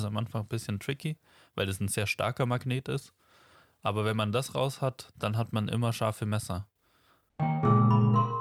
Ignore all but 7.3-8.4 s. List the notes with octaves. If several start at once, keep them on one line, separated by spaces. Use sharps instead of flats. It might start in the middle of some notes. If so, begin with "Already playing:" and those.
D#3 A#3 G5
G1 A#2 C#3 G#3 G#4 E6
B5
A#4 C6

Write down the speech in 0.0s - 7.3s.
am Anfang ein bisschen tricky, weil das ein sehr starker Magnet ist. Aber wenn man das raus hat, dann hat man immer scharfe Messer.